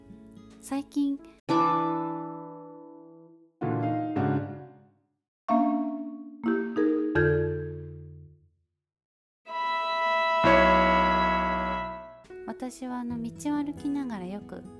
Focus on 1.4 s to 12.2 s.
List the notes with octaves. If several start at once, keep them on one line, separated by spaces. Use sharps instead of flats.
E3 D4 E5 D6
A#2 D3 E3 F4 F#4
D#4 F5
G#2 C#3 D4 F#4
A#3 C#4 D4 E5 F5 C#6
A#3 E4 G4
D#4 G#4 A#4
F2 D3 F4 A4 G6 G#6
E5 B5
B1 E4 C#5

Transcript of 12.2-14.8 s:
私はあの道を歩きながらよく